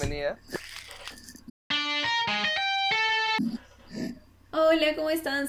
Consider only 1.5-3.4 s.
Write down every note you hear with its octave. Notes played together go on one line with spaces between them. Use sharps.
D4
A#4
G#3
D#5
G5
A4